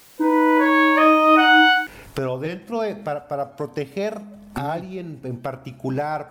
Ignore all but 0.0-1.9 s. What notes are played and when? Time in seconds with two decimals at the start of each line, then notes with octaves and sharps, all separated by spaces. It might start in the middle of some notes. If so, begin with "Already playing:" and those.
0.19 D#4 B4
0.59 C#5
0.97 D#5
1.38 F#5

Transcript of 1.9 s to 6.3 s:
Pero dentro de, para, para proteger a alguien en particular,